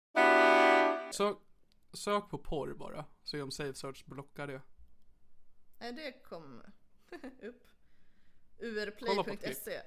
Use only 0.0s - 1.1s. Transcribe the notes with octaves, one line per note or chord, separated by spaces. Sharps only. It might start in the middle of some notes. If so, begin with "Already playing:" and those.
B3 D4 E4 F#4 G4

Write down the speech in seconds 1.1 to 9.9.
sök, sök på porr bara. Se om Safe Search blockar det. Nej, det kom upp. Urplay.se.